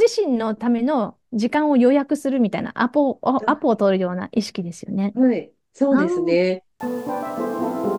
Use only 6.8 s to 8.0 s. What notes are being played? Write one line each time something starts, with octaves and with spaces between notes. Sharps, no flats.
A3 B3 F#5 A5
D4 B4 C5 G5
D4 E5
G3 A3 B3 E4 G#4 C5
B3 C4 E4 F4 A4 B4
G3 G#3 B3 F4 G4